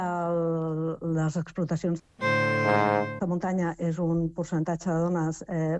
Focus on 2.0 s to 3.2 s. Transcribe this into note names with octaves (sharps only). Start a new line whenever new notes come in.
A2 D3 C5
G#2